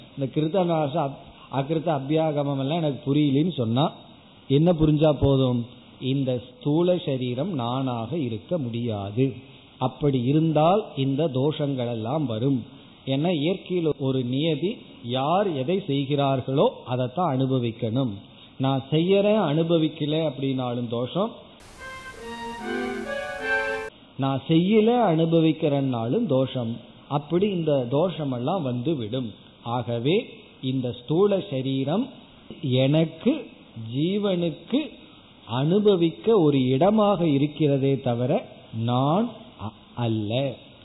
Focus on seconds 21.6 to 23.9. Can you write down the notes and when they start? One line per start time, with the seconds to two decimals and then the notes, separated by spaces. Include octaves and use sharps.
21.79 C5
22.17 A#3 A#5
22.60 A3 B3 F4 G4 F#5
23.05 C#5 D5 F#5 G#5
23.38 C4 G#4 A4 C#5 G5 A5